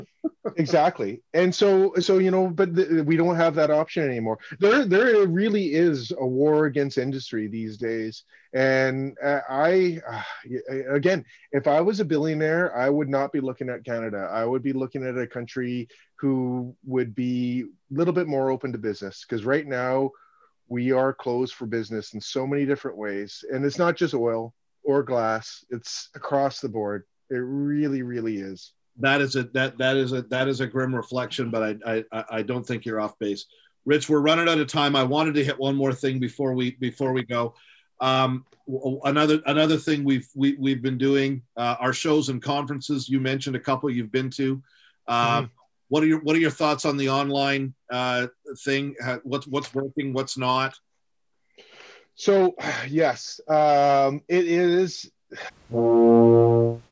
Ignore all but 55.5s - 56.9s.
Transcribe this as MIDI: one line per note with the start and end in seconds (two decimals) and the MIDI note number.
55.73 56.69 46